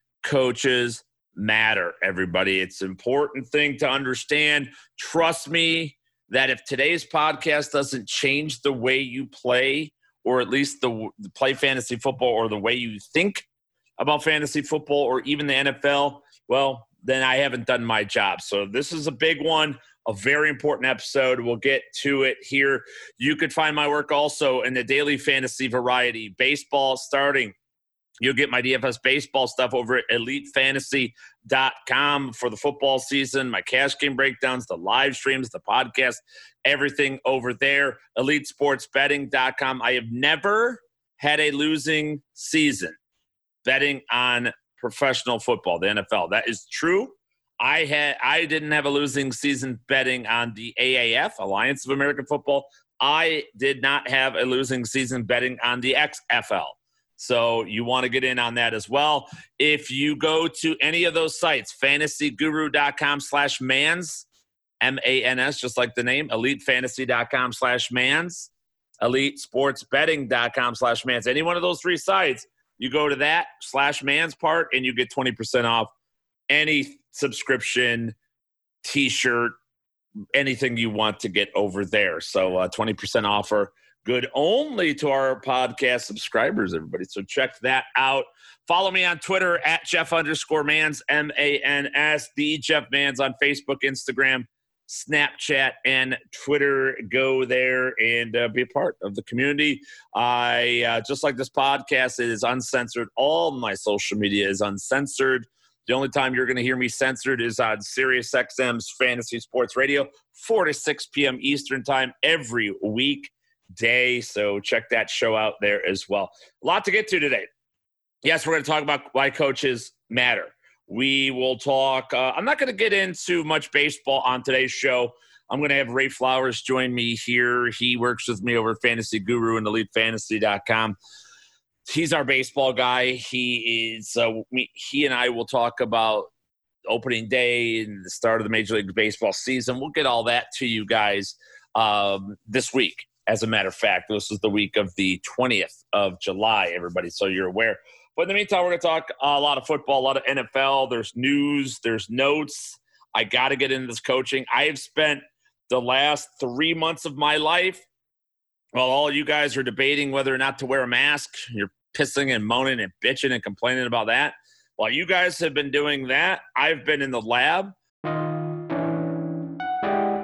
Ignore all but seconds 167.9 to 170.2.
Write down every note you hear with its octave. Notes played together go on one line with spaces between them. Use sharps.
D#3 F4 D#5
E3 C#4 D4 E4
F#5
G#3 E4 G4 D5 D#5 F#5